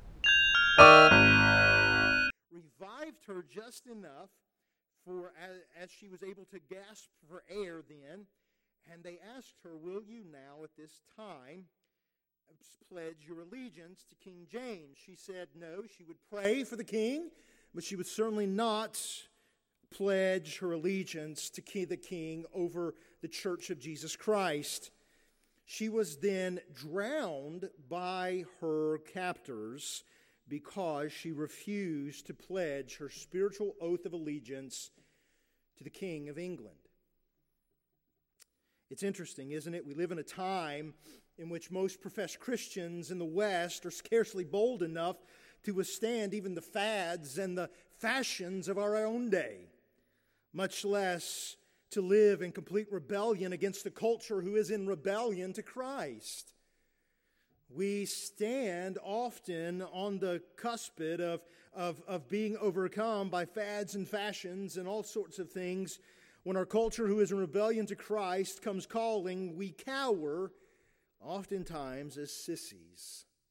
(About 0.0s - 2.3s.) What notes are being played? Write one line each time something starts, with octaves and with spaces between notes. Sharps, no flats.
G6 G#6 F7
F6
D#3 D5 E5 C#6 D6 F6 D#7
G#1 F#6